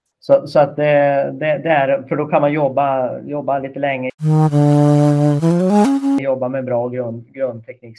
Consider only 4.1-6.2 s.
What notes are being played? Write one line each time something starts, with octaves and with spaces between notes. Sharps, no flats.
D#3
D3
E3
F3
F#3
G#3
C#4
C#4